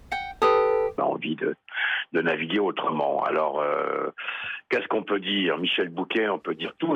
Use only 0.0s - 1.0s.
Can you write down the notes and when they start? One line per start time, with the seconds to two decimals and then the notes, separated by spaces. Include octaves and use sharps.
0.12 F#5 G5
0.42 G4 A4 B4 D#6